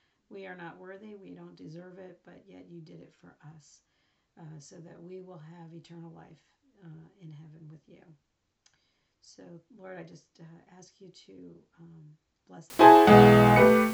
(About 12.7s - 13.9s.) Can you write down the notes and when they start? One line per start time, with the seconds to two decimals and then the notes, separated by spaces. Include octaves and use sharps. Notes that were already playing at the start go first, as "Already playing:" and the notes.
12.79 E4 F#4 G#4 C5 G#5 A5
13.07 B1 E3 G#3 F#5
13.56 A3 G4 B4 C#7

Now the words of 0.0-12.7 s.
We are not worthy, we don't deserve it, but yet you did it for us uh, so that we will have eternal life uh, in heaven with you. So, Lord, I just uh, ask you to um, bless